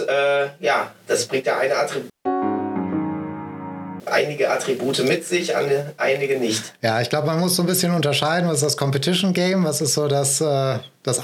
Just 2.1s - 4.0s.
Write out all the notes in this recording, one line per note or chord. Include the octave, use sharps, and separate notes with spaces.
C#4 F#4
G#2
G#2
F#2
D#3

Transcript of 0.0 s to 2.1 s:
äh, ja, das bringt ja Attrib